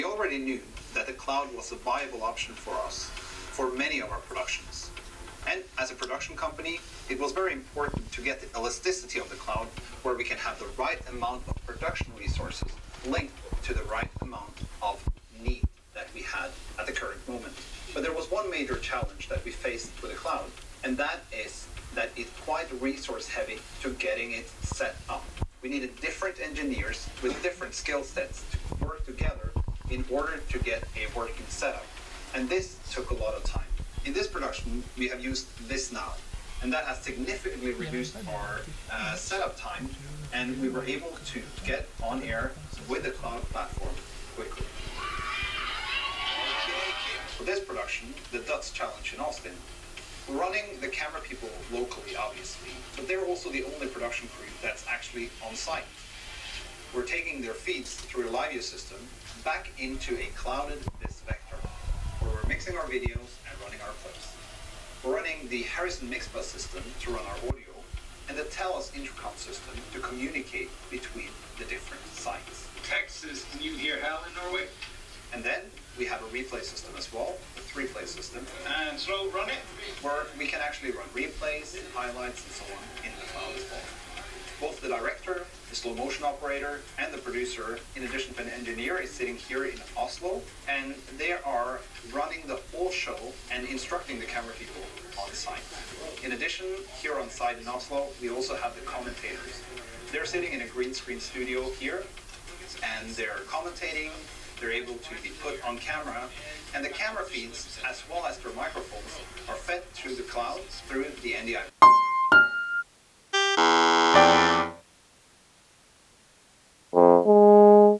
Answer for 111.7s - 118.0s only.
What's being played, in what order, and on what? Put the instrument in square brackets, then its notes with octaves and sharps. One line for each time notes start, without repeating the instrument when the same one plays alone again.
[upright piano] C6
F6
[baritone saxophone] G4
E2
[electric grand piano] F2 D5 G5
[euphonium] F2
G#3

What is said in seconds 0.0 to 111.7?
already knew that the cloud was a viable option for us for many of our productions. And as a production company, it was very important to get the elasticity of the cloud where we can have the right amount of production resources linked to the right amount of need that we had at the current moment. But there was one major challenge that we faced with the cloud, and that is that it's quite resource heavy to getting it set up. We needed different engineers with different skill sets to work together in order to get a working setup. And this took a lot of time. In this production, we have used this now, and that has significantly reduced our uh, setup time, and we were able to get on air with the cloud platform quickly. For this production, the Dutch Challenge in Austin, we're running the camera people locally, obviously, but they're also the only production crew that's actually on site. We're taking their feeds through a Livia system back into a clouded this vector, where we're mixing our videos and running our clips. We're running the Harrison Mixbus system to run our audio, and the TELUS intercom system to communicate between the different sites. Texas, can you hear hell in Norway? And then we have a replay system as well, a three-play system. And slow run it? Where we can actually run replays, highlights, and so on in the cloud as well. Both the director the slow motion operator, and the producer, in addition to an engineer, is sitting here in Oslo, and they are running the whole show and instructing the camera people on site. In addition, here on site in Oslo, we also have the commentators They're sitting in a green screen studio here, and they're commentating. They're able to be put on camera, and the camera feeds, as well as their microphones, are fed through the cloud through the NDI